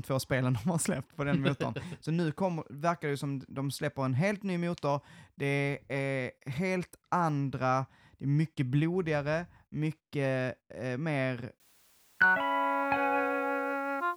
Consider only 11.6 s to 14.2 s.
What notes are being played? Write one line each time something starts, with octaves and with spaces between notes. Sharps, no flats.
F#3 F#6
C#4 E5 B5
B4 F#5 G#5
F4